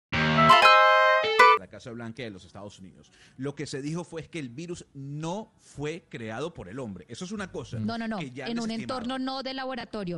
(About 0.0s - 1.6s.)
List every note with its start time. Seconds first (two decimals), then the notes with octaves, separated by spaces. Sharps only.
0.13 D#2
0.37 E5
0.49 F4 A4 B5 C6
0.62 C5 D#5 G#5 E6
1.24 A4
1.39 B4 D6